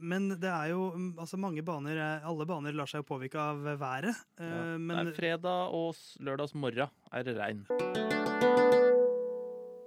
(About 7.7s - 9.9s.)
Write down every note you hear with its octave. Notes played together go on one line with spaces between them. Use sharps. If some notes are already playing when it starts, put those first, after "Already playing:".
Already playing: B3 D4
F#3
A3
D4
D4
B3
D4
D4